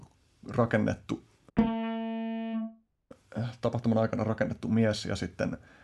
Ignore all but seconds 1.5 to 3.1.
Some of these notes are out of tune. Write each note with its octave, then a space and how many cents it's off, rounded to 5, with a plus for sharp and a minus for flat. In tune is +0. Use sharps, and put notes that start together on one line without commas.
A3 +45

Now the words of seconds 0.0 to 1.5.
rakennettu,